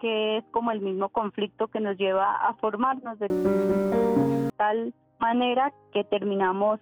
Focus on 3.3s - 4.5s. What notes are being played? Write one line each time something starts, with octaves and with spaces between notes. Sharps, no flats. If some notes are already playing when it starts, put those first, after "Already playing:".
Already playing: F#3 D4
G3
G3
A#3
C#3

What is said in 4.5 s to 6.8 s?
tal manera que terminamos